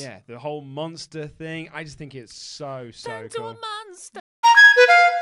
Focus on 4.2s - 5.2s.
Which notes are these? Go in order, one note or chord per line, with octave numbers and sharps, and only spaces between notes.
A#5
G#6
B4
F5